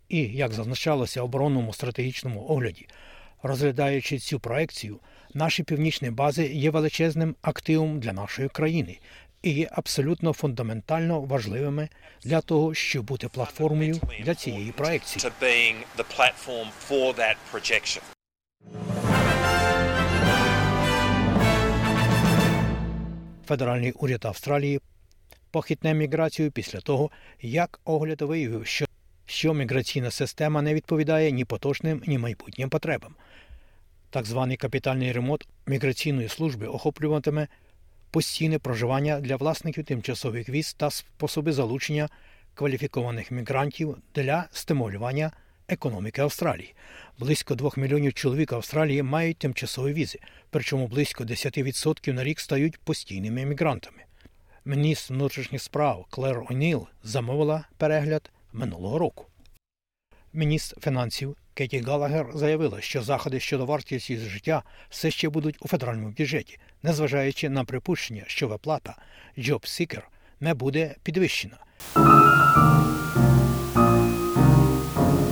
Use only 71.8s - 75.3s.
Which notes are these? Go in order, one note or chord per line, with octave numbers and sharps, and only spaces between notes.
D2 C#3 E3 E6
D#6
E6
F6
E6
F1 D#2 D#3 D6
C2 A#2 F3
A#1 A#2 F3 D#6
C2 C3 D#3
G1 F2 C#3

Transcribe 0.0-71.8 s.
І, як зазначалося в оборонному стратегічному огляді, розглядаючи цю проекцію, наші північні бази є величезним активом для нашої країни і є абсолютно фундаментально важливими для того, щоб бути платформою для цієї проекції. Федеральний уряд Австралії похитне міграцію після того, як огляд виявив, що що міграційна система не відповідає ні поточним, ні майбутнім потребам. Так званий капітальний ремонт міграційної служби охоплюватиме постійне проживання для власників тимчасових віз та способи залучення кваліфікованих мігрантів для стимулювання економіки Австралії. Близько 2 мільйонів чоловік Австралії мають тимчасові візи, причому близько 10% на рік стають постійними мігрантами. Міністр внутрішніх справ Клер О'Ніл замовила перегляд минулого року. Міністр фінансів Кеті Галагер заявила, що заходи щодо вартості життя все ще будуть у федеральному бюджеті, незважаючи на припущення, що виплата Job Seeker не буде підвищена.